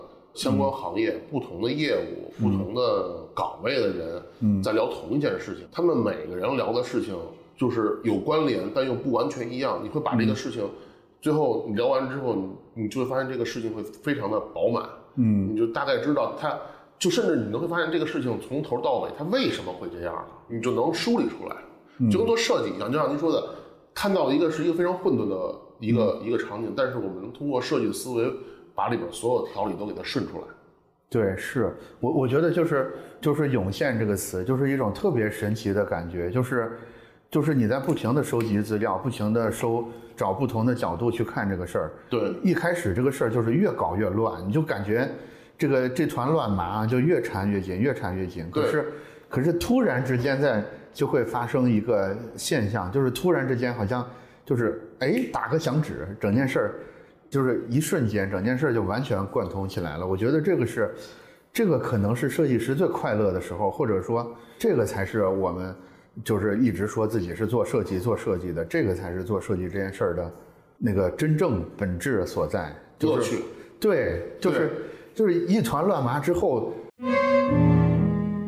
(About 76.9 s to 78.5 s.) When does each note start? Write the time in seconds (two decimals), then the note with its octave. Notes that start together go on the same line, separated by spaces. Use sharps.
77.03 B3 C5 C#5
77.46 E2 A#2 D4
77.98 G#3